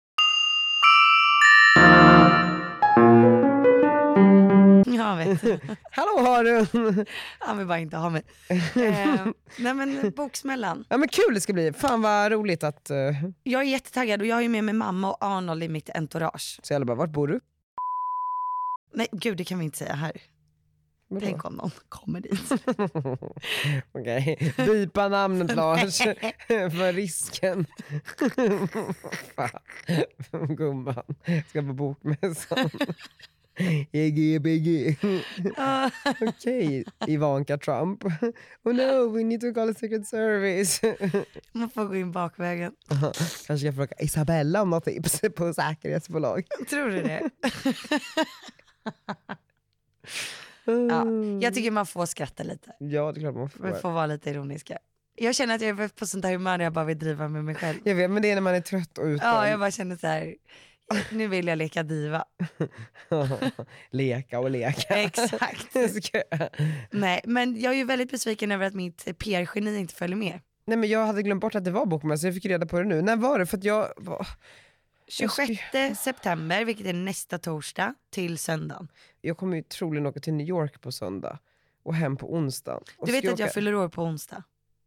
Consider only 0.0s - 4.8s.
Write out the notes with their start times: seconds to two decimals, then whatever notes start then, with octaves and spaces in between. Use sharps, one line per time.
0.18 D#6 F7
0.83 D6 E6 D7
1.41 A6 A#6
1.76 D#2 F3 A6
2.82 G#5
2.96 A#2
3.23 B4
3.43 C#4
3.64 B4
3.83 D4
4.16 G3
4.50 G3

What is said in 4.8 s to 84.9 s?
Jag vet. Hallå Harun! Han vill bara inte ha mig. Eh, nej men boksmällan. Ja men kul det ska bli, fan vad roligt att, eh, Jag är jättetaggad och jag har ju med mig mamma och Arnold i mitt entourage. så jag bara, vart bor du? Nej gud det kan vi inte säga här. Vadå? Tänk om någon kommer dit. Okej, bipa namnet Lars för risken. Fan, Gumman ska på bokmässan. EGBG. Okej, Ivanka Trump. Oh no, we need to call secret service. Man får gå in bakvägen. Kanske ska fråga Isabella om något tips på säkerhetsbolag. Tror du det? Ja, jag tycker man får skratta lite. Ja, det är klart man Man får. får vara lite ironiska. Jag känner att jag är på sånt här humör när jag bara vill driva med mig själv. Jag vet, men det är när man är trött och utbränd. Ja, jag bara känner så här. nu vill jag leka diva. leka och leka. Exakt. Nej, men jag är ju väldigt besviken över att mitt PR-geni inte följer med. Nej men jag hade glömt bort att det var bokmässa, jag fick reda på det nu. När var det? För att jag. 26 september, vilket är nästa torsdag, till söndagen. Jag kommer ju troligen åka till New York på söndag och hem på onsdag. Och Du vet att jag åka- fyller år på onsdag?